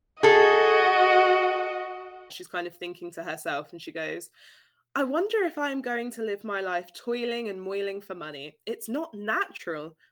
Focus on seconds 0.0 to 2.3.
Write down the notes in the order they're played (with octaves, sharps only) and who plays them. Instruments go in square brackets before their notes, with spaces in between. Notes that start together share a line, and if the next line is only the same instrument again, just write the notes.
[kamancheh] F#4 D#5 [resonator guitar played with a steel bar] G#4 A4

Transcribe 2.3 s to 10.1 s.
she's kind of thinking to herself and she goes I wonder if I'm going to live my life toiling and moiling for money. It's not natural.